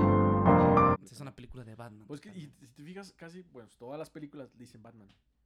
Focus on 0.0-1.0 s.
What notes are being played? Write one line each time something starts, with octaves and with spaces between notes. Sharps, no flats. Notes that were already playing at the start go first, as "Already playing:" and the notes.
Already playing: G1 G2 F3 A3 C4 C6
F2 C3 G3 A#3 D4 C6
D6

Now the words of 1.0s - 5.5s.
Es una película de Batman. Pues que, y si te fijas, casi, bueno, todas las películas dicen Batman.